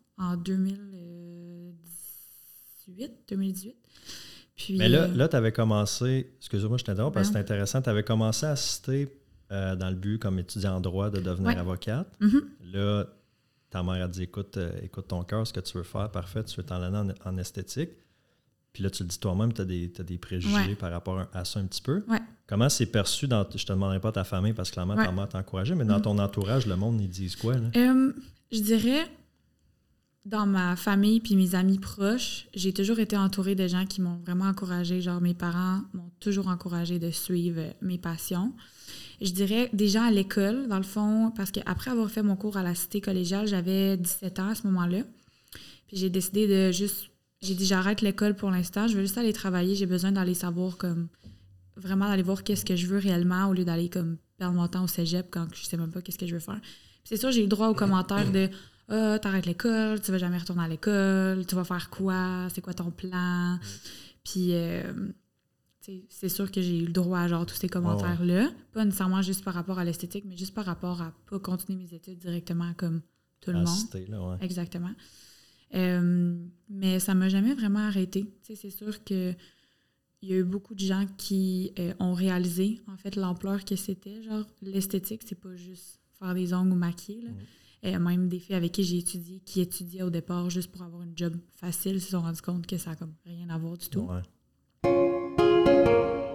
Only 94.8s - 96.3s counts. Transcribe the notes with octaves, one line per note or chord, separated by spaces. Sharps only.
C#4 F4
F4 G#4
C#4 F4
A#3 C#4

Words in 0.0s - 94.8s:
en 2018, 2018. Puis, Mais là, là tu avais commencé, excusez-moi, je t'interromps parce que c'est intéressant, tu avais commencé à assister euh, dans le but comme étudiant en droit de devenir Ouais. avocate. mhm. Là, ta mère a dit écoute, euh, écoute ton cœur, ce que tu veux faire, parfait, tu veux t'en aller en, en esthétique. Puis là, tu le dis toi-même, tu as, des t'as des préjugés Ouais. par rapport à ça un petit peu. Ouais. Comment c'est perçu dans. Je te demanderai pas ta famille parce que clairement, ta mère t'a encouragé, mais dans Mhm. ton entourage, le monde, ils disent quoi? Là? Euh, je dirais, dans ma famille puis mes amis proches, j'ai toujours été entourée de gens qui m'ont vraiment encouragée. Genre, mes parents m'ont toujours encouragée de suivre mes passions. Je dirais des gens à l'école, dans le fond, parce qu'après avoir fait mon cours à la cité collégiale, j'avais 17 ans à ce moment-là. Puis j'ai décidé de juste j'ai dit j'arrête l'école pour l'instant, je veux juste aller travailler, j'ai besoin d'aller savoir comme vraiment d'aller voir qu'est-ce que je veux réellement au lieu d'aller comme perdre mon temps au cégep quand je sais même pas qu'est-ce que je veux faire. c'est sûr, j'ai eu le droit aux commentaires de ah, t'arrêtes l'école, tu vas jamais retourner à l'école, tu vas faire quoi, c'est quoi ton plan? Puis euh, c'est sûr que j'ai eu le droit à genre tous ces commentaires-là. Pas nécessairement juste par rapport à l'esthétique, mais juste par rapport à pas continuer mes études directement comme tout le monde. Exactement. Euh, mais ça m'a jamais vraiment arrêté. C'est sûr que il y a eu beaucoup de gens qui euh, ont réalisé en fait l'ampleur que c'était. Genre, l'esthétique, c'est pas juste faire des ongles ou maquiller. Là. Même des filles avec qui j'ai étudié, qui étudiaient au départ juste pour avoir une job facile, se sont rendus compte que ça n'a comme rien à voir du tout.